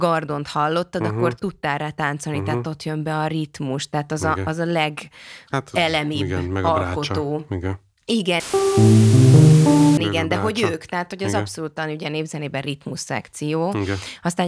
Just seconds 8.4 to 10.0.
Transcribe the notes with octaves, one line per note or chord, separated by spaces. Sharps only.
G4
A2
C3
D#3
D4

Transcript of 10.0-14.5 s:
Bőven igen, de hogy ők, tehát hogy az igen. abszolútan ugye népzenében ritmus szekció. Igen. Aztán